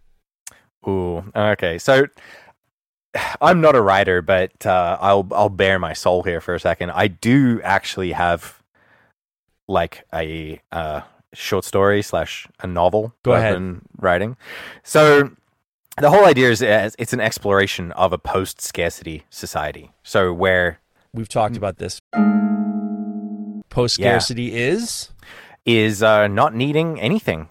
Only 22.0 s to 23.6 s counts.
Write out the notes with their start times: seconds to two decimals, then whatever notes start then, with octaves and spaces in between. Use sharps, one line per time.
22.13 G#3 A3 D#4 F5